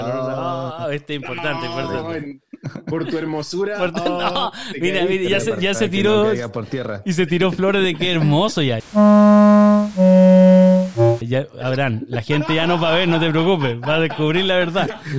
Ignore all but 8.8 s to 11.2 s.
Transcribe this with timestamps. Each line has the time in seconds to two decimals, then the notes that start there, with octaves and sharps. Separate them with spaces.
8.95 G#3
9.96 F#3
10.96 A#2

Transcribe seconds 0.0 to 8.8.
ah, oh, este es importante, por tu hermosura. Oh, mira, mira, ya se, ya se tiró. Y se tiró flores de qué hermoso ya.